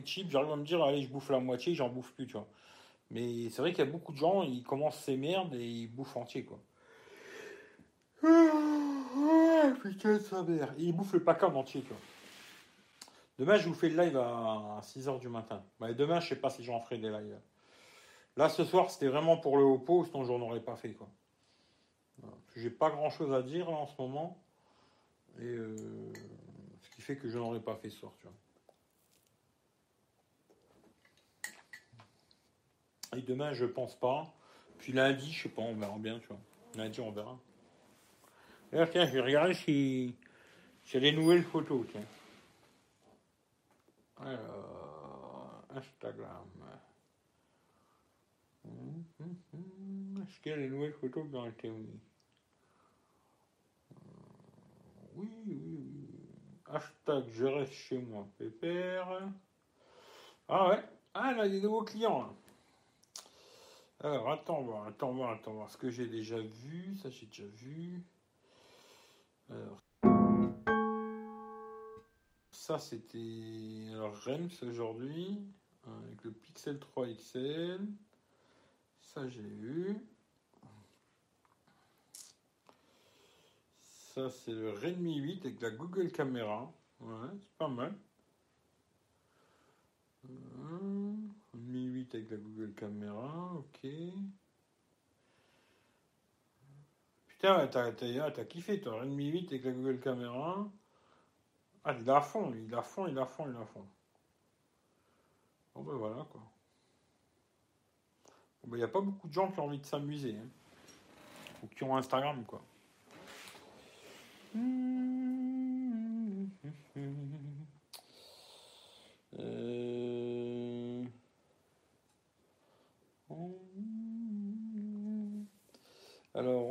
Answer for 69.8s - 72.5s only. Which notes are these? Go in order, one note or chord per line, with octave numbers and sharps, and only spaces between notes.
F1 C#2 G#2 B2 F3 C#6
A3 G#5 C#6 G6